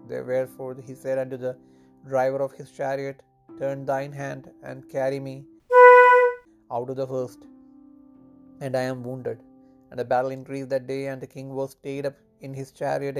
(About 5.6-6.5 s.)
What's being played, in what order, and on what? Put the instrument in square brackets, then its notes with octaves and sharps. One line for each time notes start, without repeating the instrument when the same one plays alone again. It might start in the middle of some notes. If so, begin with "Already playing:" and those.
[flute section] B4